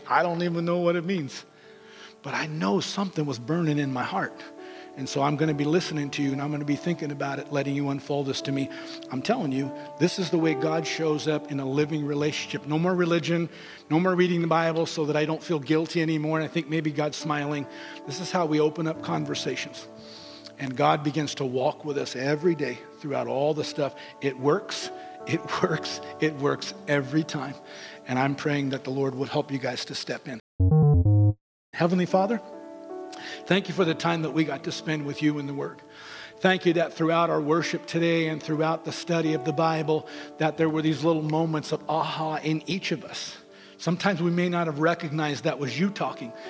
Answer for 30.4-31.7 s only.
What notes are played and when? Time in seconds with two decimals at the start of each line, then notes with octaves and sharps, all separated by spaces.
30.60 F#2
30.71 D#3
30.82 D3
30.94 F2
31.05 G#2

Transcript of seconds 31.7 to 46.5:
Heavenly Father, thank you for the time that we got to spend with you in the Word. Thank you that throughout our worship today and throughout the study of the Bible, that there were these little moments of aha in each of us. Sometimes we may not have recognized that was you talking,